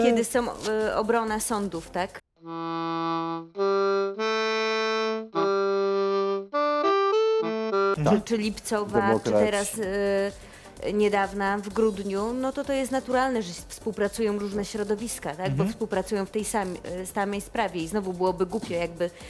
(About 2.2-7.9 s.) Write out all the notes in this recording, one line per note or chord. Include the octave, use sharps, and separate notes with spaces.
E3
G3
A3
E3 G3
D4
E4 G4
A4
E3 A3
G3